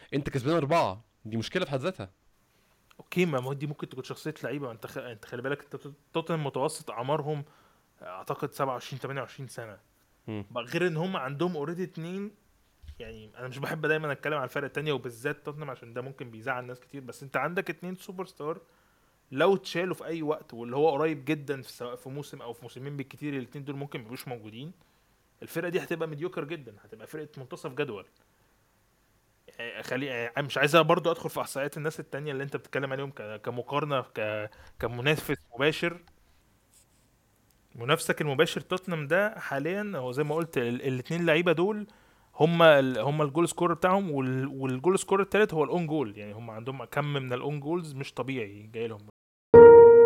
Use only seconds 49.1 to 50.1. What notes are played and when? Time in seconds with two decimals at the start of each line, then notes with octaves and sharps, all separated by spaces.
49.54 A#4